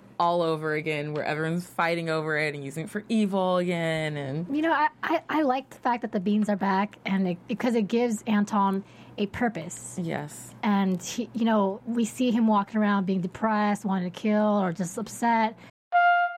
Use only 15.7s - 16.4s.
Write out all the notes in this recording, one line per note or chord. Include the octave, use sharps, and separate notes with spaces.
F5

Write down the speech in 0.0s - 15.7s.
all over again, where everyone's fighting over it and using it for evil again. And You know, I, I, I like the fact that the beans are back, and it, because it gives Anton a purpose. yes, And he, you know, we see him walking around being depressed, wanting to kill, or just upset.